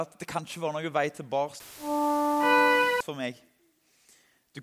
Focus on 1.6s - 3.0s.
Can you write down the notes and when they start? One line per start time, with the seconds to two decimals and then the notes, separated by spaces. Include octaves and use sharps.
1.81 D4
2.42 B4